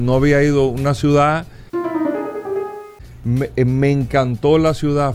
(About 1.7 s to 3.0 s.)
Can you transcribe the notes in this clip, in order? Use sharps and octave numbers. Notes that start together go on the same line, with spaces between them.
F4
E4
D#4
D4
G#4
G#4
G#4
G4
G#4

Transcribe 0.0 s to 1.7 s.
No había ido una ciudad.